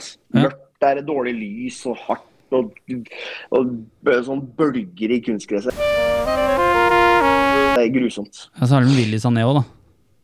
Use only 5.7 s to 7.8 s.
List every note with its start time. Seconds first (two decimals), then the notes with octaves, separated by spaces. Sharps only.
5.79 D5
5.94 A#3
6.25 C4 D#5
6.37 D5
6.47 C#5
6.57 F4 C5
6.74 A#4
6.90 F4
7.21 C#4
7.53 G#4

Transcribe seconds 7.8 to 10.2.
Det er grusomt. Ja, så har de Willy Sané òg, da.